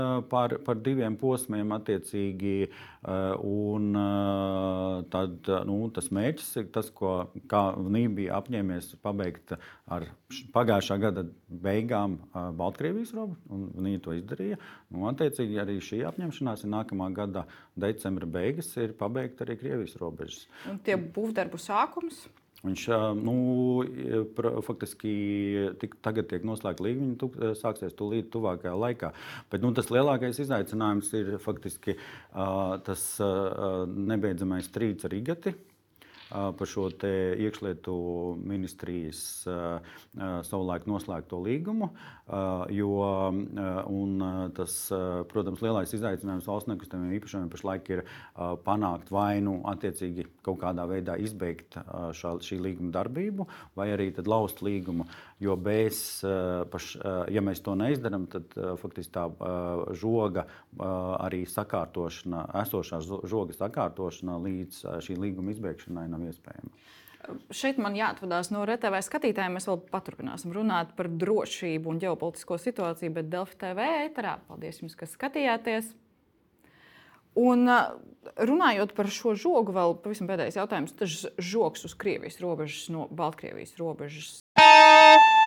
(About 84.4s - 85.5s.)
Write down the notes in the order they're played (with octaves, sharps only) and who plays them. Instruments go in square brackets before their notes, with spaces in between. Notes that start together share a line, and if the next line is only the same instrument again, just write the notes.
[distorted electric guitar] D#4 [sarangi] A5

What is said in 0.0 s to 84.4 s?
par, par diviem posmiem. Un tad nu, tas mērķis ir tas, ko viņi bija apņēmies pabeigt ar pagājušā gada beigām Baltkrievijas robu. Viņi to izdarīja. Nu, attiecīgi arī šī apņemšanās ir nākamā gada decembra beigas, ir pabeigta arī Krievijas robežas. Un tie būvdarbu sākumi sākums? Viņš nu, faktiski tik, tagad tiek noslēgta līguma, viņš sāksies tūlīt, tuvākajā laikā. Bet nu, tas lielākais izaicinājums ir faktiski tas nebeidzamais strīds ar Igati par šo iekšlietu ministrijas savulaik noslēgto līgumu. Jo, tas, protams, lielais izaicinājums valsts nekustamiem īpašumiem pašlaik ir panākt vai nu attiecīgi kaut kādā veidā izbeigt šā, šī līguma darbību, vai arī laust līgumu. Jo bez, paš, ja mēs to neizdarām, tad faktiski tā žoga arī sakārtošana, esošā žoga sakārtošana līdz šī līguma izbeigšanai nav iespējama. Šeit man jāatvadās no RTV skatītājiem. Mēs vēl paturpināsim runāt par drošību un ģeopolitisko situāciju, bet Delfi TV ēterā. Paldies jums, ka skatījāties! Un runājot par šo žogu, vēl pavisam pēdējais jautājums. Tas žoks uz Krievijas robežas no Baltkrievijas robežas,